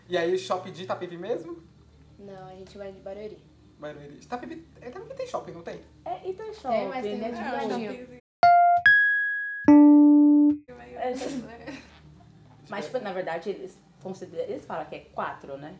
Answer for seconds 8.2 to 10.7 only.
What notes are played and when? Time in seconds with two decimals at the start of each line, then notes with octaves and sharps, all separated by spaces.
8.43 F5
8.86 G#6
9.68 D4